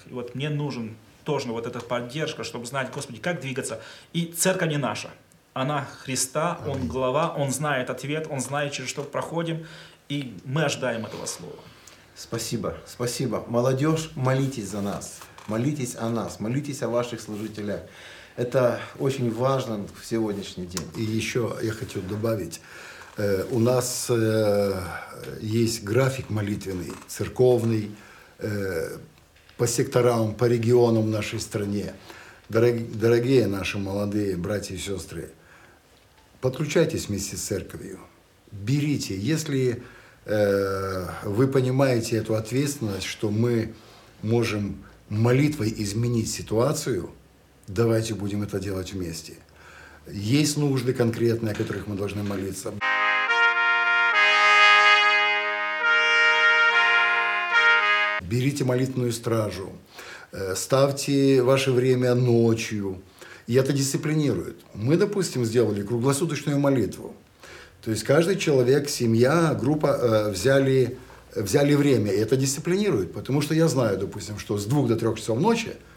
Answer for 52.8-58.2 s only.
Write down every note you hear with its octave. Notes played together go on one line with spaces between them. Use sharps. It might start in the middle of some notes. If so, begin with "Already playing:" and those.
Already playing: G#3 C4 D#4
G#4
A#3 F4 A#4
A#4
A#4
G#3 C4 D#4 G#4
G#3 D#4
G#3 D#4 A#4
G#3 F4
G#3 D#4 A#4
G#4